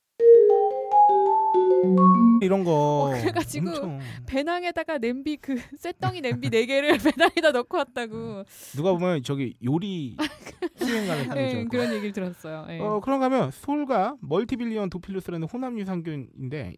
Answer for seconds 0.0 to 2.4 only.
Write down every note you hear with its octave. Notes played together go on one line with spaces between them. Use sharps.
A#4
G#4
G5
C5
G#5
G4
A5
F#4
C5
F#3
C#6
A#3